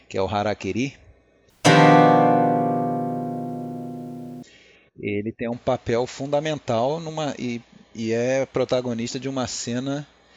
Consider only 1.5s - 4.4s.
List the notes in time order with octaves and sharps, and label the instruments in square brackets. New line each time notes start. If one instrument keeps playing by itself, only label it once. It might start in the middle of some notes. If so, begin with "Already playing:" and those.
[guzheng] B2 D#3 F3 D4 F#4 G4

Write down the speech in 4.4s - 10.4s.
Ele tem um papel fundamental numa e, e é protagonista de uma cena